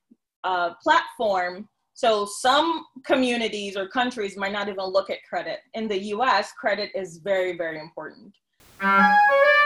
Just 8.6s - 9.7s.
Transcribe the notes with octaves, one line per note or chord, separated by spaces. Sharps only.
G3
G#5
C#5
D5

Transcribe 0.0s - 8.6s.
uh, platform. So some communities or countries might not even look at credit. In the U.S., credit is very very important.